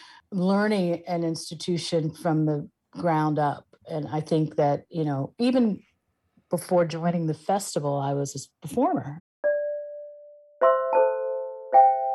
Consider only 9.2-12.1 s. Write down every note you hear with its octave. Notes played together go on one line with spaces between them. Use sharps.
D5
C5 E5 C6 E6
A4 C5 A5
C5 E5 G5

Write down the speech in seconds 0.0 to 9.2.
learning an institution from the ground up and I think that you know even before joining the festival, I was a performer.